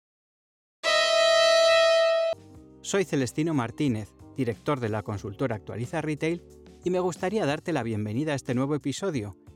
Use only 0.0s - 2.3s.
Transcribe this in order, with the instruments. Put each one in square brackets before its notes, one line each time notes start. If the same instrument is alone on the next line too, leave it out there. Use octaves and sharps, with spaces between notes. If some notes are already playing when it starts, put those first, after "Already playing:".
[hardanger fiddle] D#5 E5